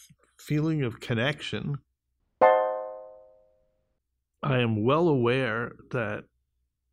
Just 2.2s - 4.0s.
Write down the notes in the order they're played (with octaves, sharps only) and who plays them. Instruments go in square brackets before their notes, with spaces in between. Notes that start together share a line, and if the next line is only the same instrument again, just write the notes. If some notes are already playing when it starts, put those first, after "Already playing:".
[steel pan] C5 D#5 F#5 A5 C6